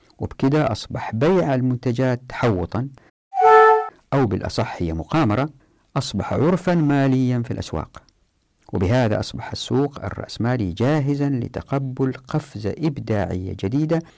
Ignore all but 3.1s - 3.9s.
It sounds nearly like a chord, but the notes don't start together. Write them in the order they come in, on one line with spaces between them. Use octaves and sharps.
G5 F#5 A4 A5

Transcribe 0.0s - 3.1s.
وبكده أصبح بيع المنتجات تحوطا